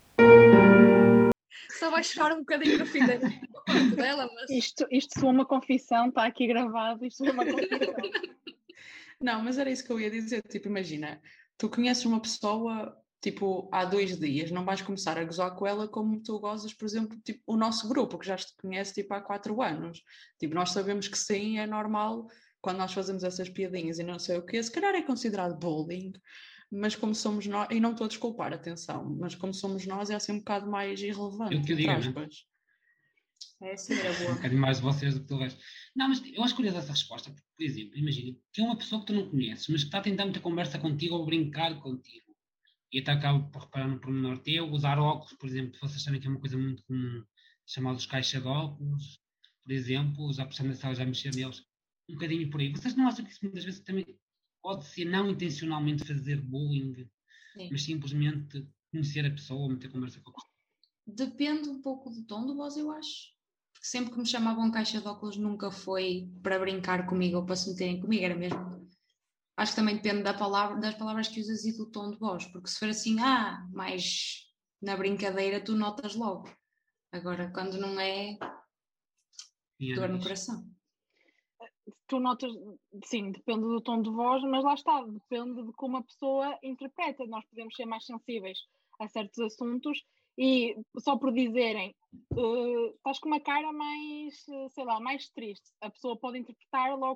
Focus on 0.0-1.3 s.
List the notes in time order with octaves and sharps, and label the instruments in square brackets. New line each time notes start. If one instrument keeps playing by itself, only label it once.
[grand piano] A#2 A#4
G3 A#3
A#2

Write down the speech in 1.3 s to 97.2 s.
Só vai chorar um bocadinho no fim dela, mas... Isto, isto soa uma confissão, está aqui gravado, isto soa uma confissão. não, mas era isso que eu ia dizer, tipo, imagina, tu conheces uma pessoa tipo, há dois dias, não vais começar a gozar com ela como tu gozas, por exemplo, tipo, o nosso grupo, que já te conhece tipo, há quatro anos. Tipo, nós sabemos que sim, é normal quando nós fazemos essas piadinhas e não sei o quê, se calhar é considerado bullying, mas como somos nós, e não estou a desculpar, atenção, mas como somos nós é assim um bocado mais irrelevante. Eu que digo, né? É assim, era boa. Um bocadinho mais vocês do que o resto. Não, mas eu acho curiosa essa resposta, porque, por exemplo, imagina que é uma pessoa que tu não conheces, mas que está a tentar muita conversa contigo ou brincar contigo e até acabo por reparar no pormenor teu, usar óculos, por exemplo, vocês sabem que é uma coisa muito comum, chamados caixa de óculos, por exemplo, já por nessa já mexer neles, um bocadinho por aí. Vocês não acham que isso muitas vezes também pode ser não intencionalmente fazer bullying, Sim. mas simplesmente conhecer a pessoa, meter conversa com a pessoa? Depende um pouco do tom do voz, eu acho. Porque sempre que me chamavam caixa de óculos nunca foi para brincar comigo ou para se meterem comigo, era mesmo acho que também depende da palavra, das palavras que usas e do tom de voz, porque se for assim, ah, mais na brincadeira, tu notas logo. Agora, quando não é, dor no coração. Tu notas, sim, depende do tom de voz, mas lá está, depende de como a pessoa interpreta. Nós podemos ser mais sensíveis a certos assuntos e só por dizerem uh, estás com uma cara mais, sei lá, mais triste, a pessoa pode interpretar logo